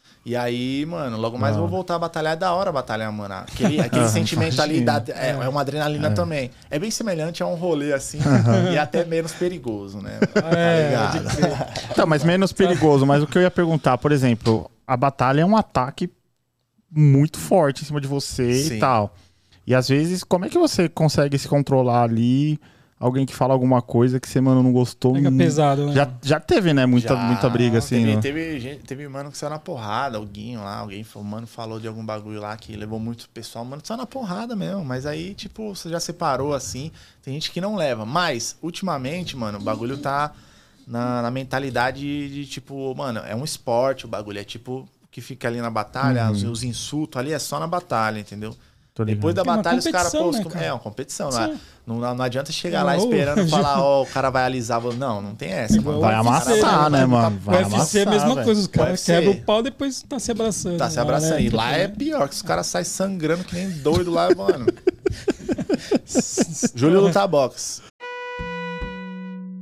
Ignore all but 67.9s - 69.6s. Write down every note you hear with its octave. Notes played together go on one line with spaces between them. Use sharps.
B4
F3
F#3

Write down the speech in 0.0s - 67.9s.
E aí, mano, logo mais eu vou voltar a batalhar. É da hora batalhar, mano. Aquele, aquele Aham, sentimento ali dá- é, é uma adrenalina também. É bem semelhante a um rolê assim e até menos perigoso, né? É, tá ligado? Então, mas menos perigoso. Mas o que eu ia perguntar, por exemplo, a batalha é um ataque muito forte em cima de você Sim. e tal. E às vezes, como é que você consegue se controlar ali? Alguém que fala alguma coisa que você, mano, não gostou. Pega hum, pesado, né? Já, já teve, né? Muita, Já, muita briga assim. Teve, né? teve, gente, teve mano que saiu na porrada, alguém lá, alguém falou, mano, falou de algum bagulho lá que levou muito pessoal, mano, saiu na porrada mesmo. Mas aí, tipo, você já separou assim. Tem gente que não leva. Mas, ultimamente, mano, o bagulho tá na, na mentalidade de, tipo, mano, é um esporte o bagulho. É tipo, que fica ali na batalha, Uhum. os, os insultos ali é só na batalha, entendeu? Depois da É batalha, os caras né, postam. cara? é uma competição, não, é? Sim. não, não adianta chegar Não, lá esperando já- falar, ó, o cara vai alisar. Não, não tem essa, Igual mano. Vai UFC, amassar, né? né, mano? O Vai UFC é a amassar, mesma velho. coisa, os caras quebram o pau depois tá se abraçando. Tá se lá, abraçando. né? E lá é pior, que os caras saem sangrando que nem doido lá, mano. Júlio luta box.